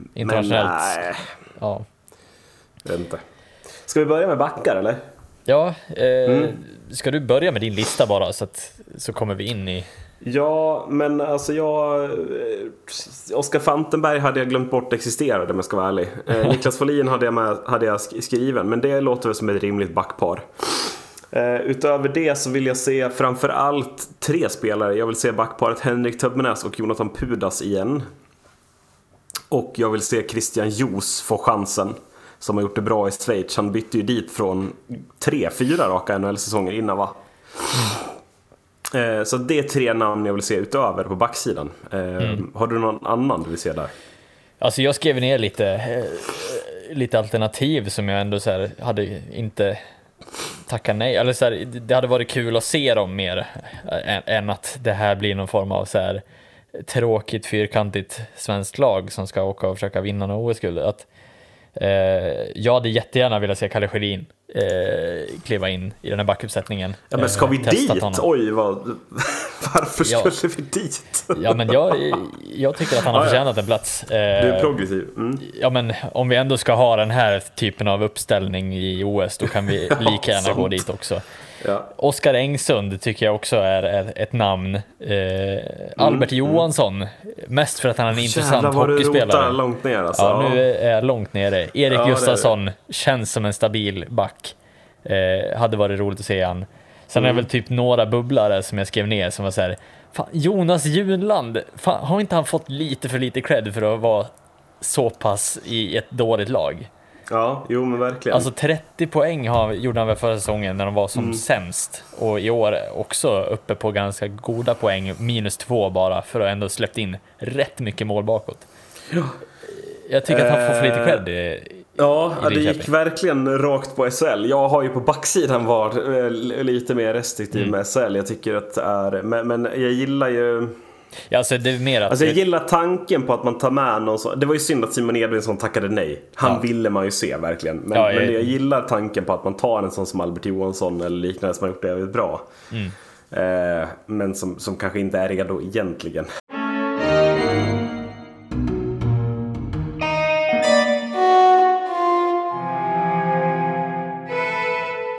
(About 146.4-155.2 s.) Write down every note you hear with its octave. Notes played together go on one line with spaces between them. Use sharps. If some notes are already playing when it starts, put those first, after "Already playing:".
A3 C#4 A4
D#2 D#3 D#4 G4 D#5 F6
G#1 G#2 A#3 E4 F#5 C7
B1
F#3
A#2
F#1
D#3
D#5 A#5
A#3 F#5
D5 B5 A6
F#4
F4
C3 E3 F3 G#5
A4 B4 E5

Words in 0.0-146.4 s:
Internationellt. Men nej, ja. jag vet inte. Ska vi börja med backar eller? Ja, eh, Mm. ska du börja med din lista bara så, att, så kommer vi in i... Ja, men alltså jag... eh, Oskar Fantenberg hade jag glömt bort existerade om jag ska vara ärlig. Eh, Niklas Folin hade jag, med, hade jag sk- skriven, men det låter väl som ett rimligt backpar. Eh, utöver det så vill jag se framför allt tre spelare. Jag vill se backparet Henrik Többenäs och Jonathan Pudas igen. Och jag vill se Christian Jos få chansen. Som har gjort det bra i Schweiz. Han bytte ju dit från tre, fyra raka NHL-säsonger innan va? Eh, Så det är tre namn jag vill se utöver på backsidan. Eh, Har du någon annan du vill se där? Alltså jag skrev ner lite, eh, lite alternativ som jag ändå så här hade inte tackat nej, eller så här, det hade varit kul att se dem mer än, att det här blir någon form av så här tråkigt fyrkantigt svenskt lag som ska åka och försöka vinna något OS-guld. Att, jag hade jättegärna velat se Kalle Sjödin eh, kliva in i den här backuppsättningen. Ja men ska Eh, vi dit? honom. Oj, vad... varför Ja. skulle vi dit? Ja men jag, jag tycker att han har Ja, ja. förtjänat en plats. Du är Eh, progressiv. Mm. Ja men om vi ändå ska ha den här typen av uppställning i OS då kan vi lika gärna gå sant. dit också. Ja. Oskar Engsund tycker jag också är, är ett namn. Eh, Albert Johansson, mest för att han är en intressant Mm, Jävlar vad du rotar hockeyspelare. långt ner alltså. Ja, nu är jag långt nere. Erik Ja, det är det. Gustafsson känns som en stabil back. Eh, hade varit roligt att se han. Sen Mm. är väl typ några bubblare som jag skrev ner som var så här. Fan, Jonas Junland, fan, har inte han fått lite för lite cred för att vara så pass i ett dåligt lag? Ja, jo men verkligen. Alltså 30 poäng har, gjorde han väl förra säsongen när de var som sämst. Och i år också uppe på ganska goda poäng, minus två bara, för att ändå släppt in rätt mycket mål bakåt. Jag tycker att han får för lite cred. i- Ja, i ja, det gick verkligen rakt på SHL. Jag har ju på backsidan varit eh, lite mer restriktiv Mm. med SHL. Jag tycker att det är... Men, men jag gillar ju... Ja, alltså det är mer att... Alltså jag gillar tanken på att man tar med någon som, Det var ju synd att Simon Edvinsson tackade nej. Han Ja. ville man ju se verkligen. Men, Ja, jag- men jag gillar tanken på att man tar en sån som Albert Johansson eller liknande som har gjort det jävligt bra. Mm. Eh, men som, som kanske inte är redo egentligen.